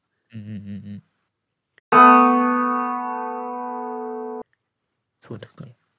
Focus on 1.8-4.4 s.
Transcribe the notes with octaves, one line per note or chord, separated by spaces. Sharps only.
A3 B3